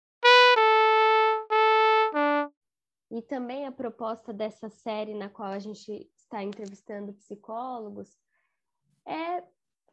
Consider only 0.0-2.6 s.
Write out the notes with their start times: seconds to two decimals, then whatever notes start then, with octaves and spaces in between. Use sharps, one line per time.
0.24 B4
0.56 A4
1.51 A4
2.14 D4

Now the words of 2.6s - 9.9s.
e também a proposta dessa série na qual a gente está entrevistando psicólogos é